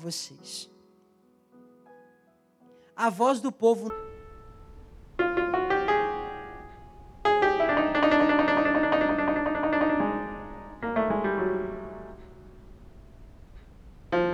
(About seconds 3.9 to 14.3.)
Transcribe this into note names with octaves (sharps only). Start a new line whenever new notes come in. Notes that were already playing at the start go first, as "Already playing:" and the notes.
Already playing: A4
F4
F4
F#4
G4
G#4
G#4
G4
E4
D4
D#4
D4
D#4
D4
D#4
D4
D#4
D4
D#4
D4
D#4
D4
D#4
D4
D#4
D4
D#4
D4
D#4
D4
D#4
D4
D#4
D4
G#3
A#3
A3
G#3
G3
F#3
F3